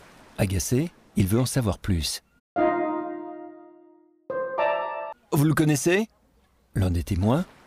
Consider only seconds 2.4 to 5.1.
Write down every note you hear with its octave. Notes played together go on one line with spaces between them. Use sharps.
D#4 F4 D#5 F5
C5
D5 E5 A5 A#5 D6